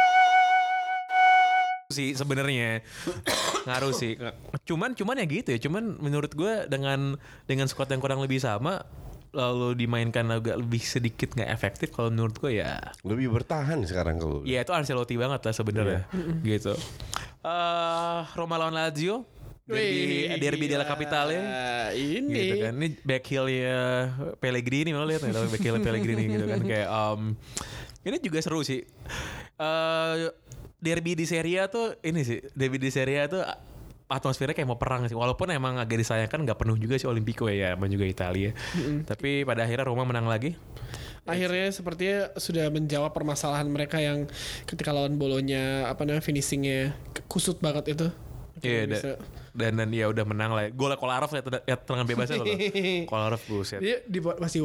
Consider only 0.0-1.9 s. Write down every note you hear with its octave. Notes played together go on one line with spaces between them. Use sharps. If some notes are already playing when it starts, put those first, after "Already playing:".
Already playing: F#5
F#5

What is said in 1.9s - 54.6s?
sih sebenarnya. ngaruh sih. Cuman cuman ya gitu ya. Cuman menurut gue dengan dengan squad yang kurang lebih sama lalu dimainkan agak lebih sedikit nggak efektif kalau menurut gue ya Lebih bertahan sekarang kalau. Iya itu Ancelotti banget lah sebenarnya gitu. Eh Roma lawan Lazio derby Wih, derby della. Capitale Ini. gitu kan. Ini back heel-nya Pellegrini lo lihat nggak back heel Pellegrini gitu kan kayak um, ini juga seru sih. Eh derby di Serie A tuh ini sih derby di Serie A tuh atmosfernya kayak mau perang sih walaupun emang agak disayangkan nggak penuh juga sih Olimpico ya emang juga Italia tapi pada akhirnya Roma menang lagi Akhirnya sepertinya sudah menjawab permasalahan mereka yang ketika lawan bolonya apa namanya finishingnya kusut banget itu. Iya bisa. dan dan ya udah menang lah. Gol Kolarov lihat lihat tendangan bebasnya loh. Kolarov buset. Dia di masih